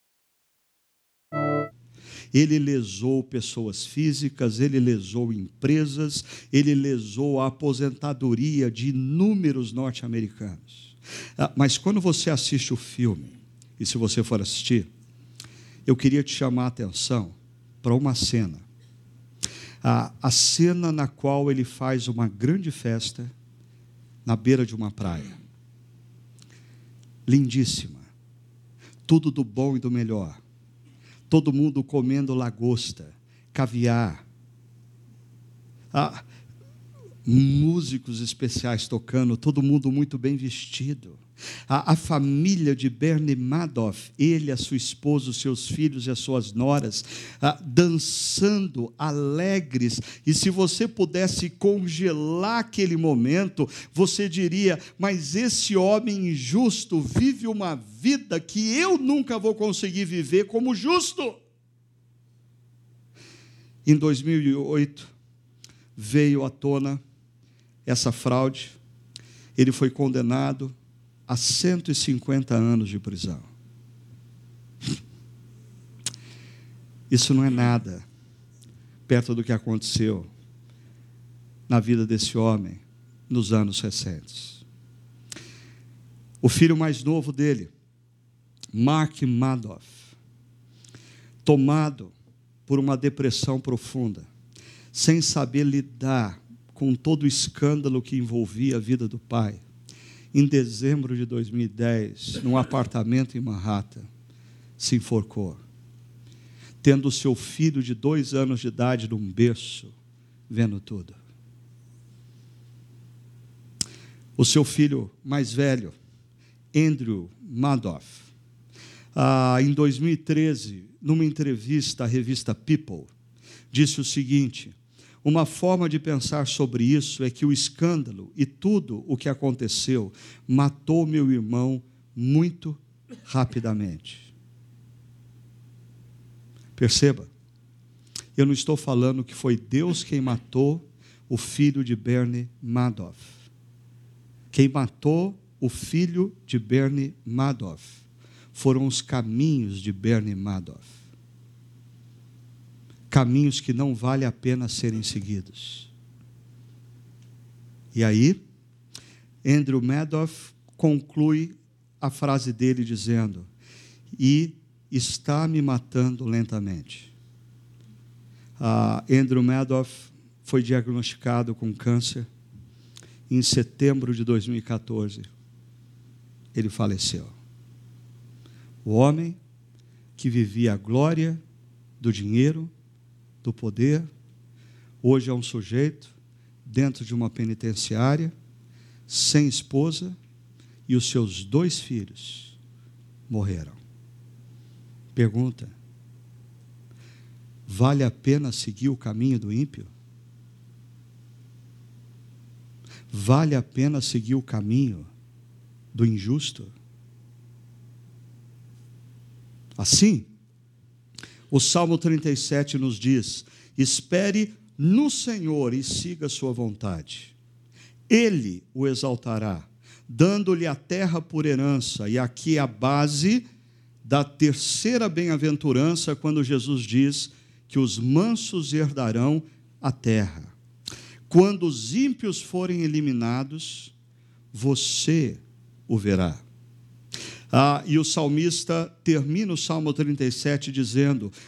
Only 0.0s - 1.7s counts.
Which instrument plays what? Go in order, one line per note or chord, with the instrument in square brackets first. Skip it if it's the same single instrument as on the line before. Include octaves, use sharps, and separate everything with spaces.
[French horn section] A2 D3 [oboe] E5